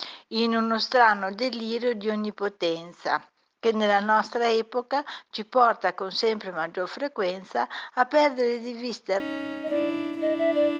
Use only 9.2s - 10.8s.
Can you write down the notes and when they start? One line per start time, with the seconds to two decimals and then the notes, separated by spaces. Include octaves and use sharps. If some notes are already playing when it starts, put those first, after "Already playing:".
Already playing: C#4 D#4
9.63 D#5
9.70 D4 E4 D5
10.21 D4 E4 D#5
10.38 E5
10.55 D5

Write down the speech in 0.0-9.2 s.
in uno strano delirio di onnipotenza che nella nostra epoca ci porta con sempre maggior frequenza a perdere di vista il